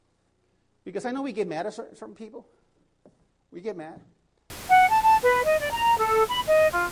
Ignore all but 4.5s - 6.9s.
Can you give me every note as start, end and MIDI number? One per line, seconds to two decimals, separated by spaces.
4.69 4.89 78
4.91 5.00 81
5.03 5.15 81
5.23 5.43 71
5.44 5.58 75
5.59 5.69 74
5.71 5.97 82
5.98 6.23 69
6.28 6.40 83
6.48 6.68 75
6.72 6.85 65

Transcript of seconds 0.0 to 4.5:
Because I know we get mad at certain people. We get mad.